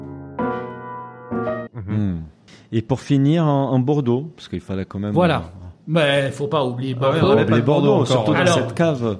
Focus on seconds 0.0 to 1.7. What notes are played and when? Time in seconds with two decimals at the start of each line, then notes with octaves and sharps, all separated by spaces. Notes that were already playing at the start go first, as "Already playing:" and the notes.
Already playing: F2 C#3 G#3
0.39 B2 F#3 A#3 B4
1.31 A#2 F#3 A#3
1.47 D#5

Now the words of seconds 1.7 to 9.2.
Hmm. Et pour finir en, en Bordeaux, parce qu'il fallait quand même. Voilà. Mais faut pas oublier Ah ouais, Bordeaux. Bordeaux Bordeaux, encore, surtout dans Alors- cette cave.